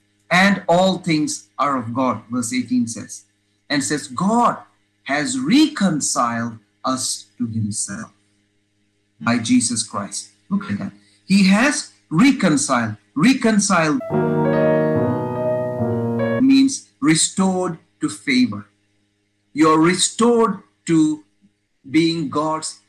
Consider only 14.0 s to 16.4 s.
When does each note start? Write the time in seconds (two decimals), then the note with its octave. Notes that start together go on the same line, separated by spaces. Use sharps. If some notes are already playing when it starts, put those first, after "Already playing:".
Already playing: E5
14.10 D#3 F#3 A#3
14.45 C#5
14.53 D#5
14.95 B2 F#3 B3
15.35 D#5
15.78 A#2 A#3
16.19 C#5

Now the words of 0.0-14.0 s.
and all things are of God, verse 18 says. And says, God has reconciled us to himself by Jesus Christ. Look at that. He has reconciled. Reconciled